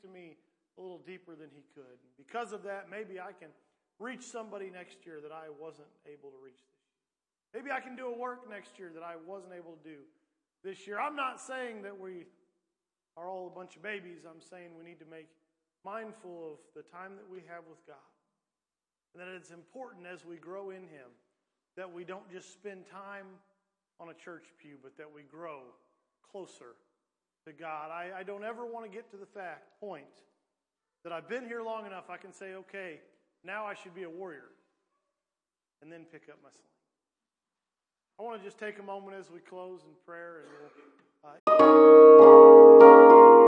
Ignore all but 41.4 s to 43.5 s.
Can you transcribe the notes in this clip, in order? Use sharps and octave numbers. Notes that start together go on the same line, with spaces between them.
D#5
D#3 C#4 C#5
C#3 A#3 C#4
D#3 A#3 C#4 A#4
F4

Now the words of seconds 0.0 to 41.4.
to me a little deeper than he could. And because of that, maybe I can reach somebody next year that I wasn't able to reach this year. Maybe I can do a work next year that I wasn't able to do this year. I'm not saying that we are all a bunch of babies. I'm saying we need to make mindful of the time that we have with God. And that it's important as we grow in Him that we don't just spend time on a church pew, but that we grow closer to God. I, I don't ever want to get to the fact, point that I've been here long enough, I can say, okay, now I should be a warrior, and then pick up my sling. I want to just take a moment as we close in prayer, and we'll uh,